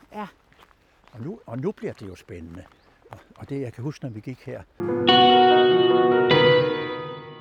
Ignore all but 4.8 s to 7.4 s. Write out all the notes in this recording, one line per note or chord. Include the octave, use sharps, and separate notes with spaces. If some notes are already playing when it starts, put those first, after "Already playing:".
Already playing: G#2 F3
B3
B3 F#4
A#4
D#4
F3
B3
A#4
D#3 B4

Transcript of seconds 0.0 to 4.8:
Ja. Og nu, og nu bliver det jo spændende. Og, og det, jeg kan huske, når vi gik her,